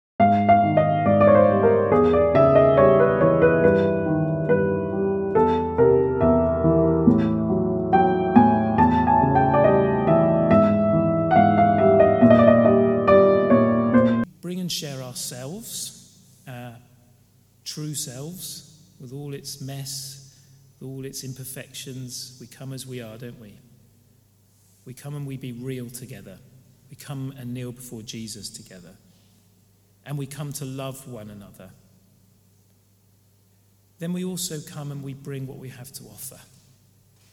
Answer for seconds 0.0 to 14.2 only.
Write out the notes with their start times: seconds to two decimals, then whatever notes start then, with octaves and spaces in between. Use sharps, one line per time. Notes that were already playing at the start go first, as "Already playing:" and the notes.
0.20 G#2 F5
0.49 F5
0.63 D#3
0.77 D#5
1.06 G#2 D5
1.21 D5
1.27 C#5
1.35 C5
1.48 G3
1.63 A#4
1.91 E2 G#4
2.13 D5
2.34 C#3 E5
2.55 D#5
2.77 G3 C#5
2.99 B4
3.21 E3 C#5
3.42 B4
3.63 G2 B4
4.06 D#3
4.49 G2 B4
4.92 G3
5.35 E2 A4
5.78 C3 A#4
6.21 E2 E5
6.64 E3
7.07 A2
7.50 F#3
7.92 F#3 G5
8.36 A2 G#5
8.78 E2 A5
9.07 G#5
9.22 C#3
9.35 G5
9.54 D5
9.64 G3 D#5
10.07 E3 E5
10.51 G#2 E5
10.93 E3
11.31 F#5
11.36 G#2 F5
11.58 F5
11.78 G3 E5
12.00 D#5
12.21 A#2 E5
12.30 D#5
12.39 D5
12.48 D#5
12.64 G3 D#5
13.07 G3 D5
13.50 A#2 C#5
13.93 A#2 C5